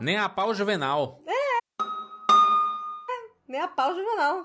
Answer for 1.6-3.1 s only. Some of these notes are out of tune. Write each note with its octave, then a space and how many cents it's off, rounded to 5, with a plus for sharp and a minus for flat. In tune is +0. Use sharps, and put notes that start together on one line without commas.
D#6 +30
D#6 -30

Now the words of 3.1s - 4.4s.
Nem a pau juvenal.